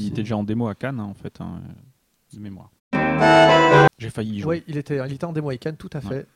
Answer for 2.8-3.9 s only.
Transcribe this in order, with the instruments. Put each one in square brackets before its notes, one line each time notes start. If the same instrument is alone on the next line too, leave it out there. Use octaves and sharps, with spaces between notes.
[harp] D#2 C4
[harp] C4 [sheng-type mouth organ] E4 A4 F#5
[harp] E4 B4 C5 [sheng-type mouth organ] B5
[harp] D3 G#4 G5 [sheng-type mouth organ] G4 B4 C5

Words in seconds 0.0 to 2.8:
Il était déjà en démo à Cannes, hein, en fait, hein, de mémoire.